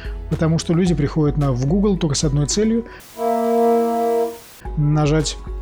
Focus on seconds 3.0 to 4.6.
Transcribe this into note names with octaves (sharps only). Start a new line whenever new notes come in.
A#3 E4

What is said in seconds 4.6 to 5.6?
нажать